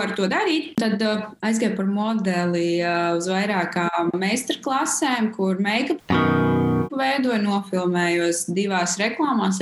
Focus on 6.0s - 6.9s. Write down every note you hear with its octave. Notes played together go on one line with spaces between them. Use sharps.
F#2 B2 D#3